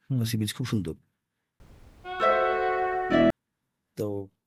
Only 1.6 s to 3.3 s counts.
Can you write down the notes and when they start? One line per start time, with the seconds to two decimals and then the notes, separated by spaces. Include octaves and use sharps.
2.05 F#4
2.20 A4 C5 E5
3.10 E1 E4 D5 E5